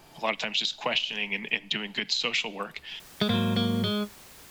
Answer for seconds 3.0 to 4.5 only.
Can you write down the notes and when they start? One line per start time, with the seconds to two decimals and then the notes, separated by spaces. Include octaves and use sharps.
3.21 G#3
3.29 G#2 F#3 A#3
3.56 A#3
3.84 G#3